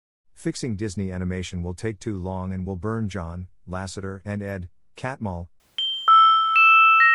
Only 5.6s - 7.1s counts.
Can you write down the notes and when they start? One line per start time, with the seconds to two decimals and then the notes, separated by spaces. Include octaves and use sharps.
5.78 G7
6.08 E6
6.56 E7
7.00 A#6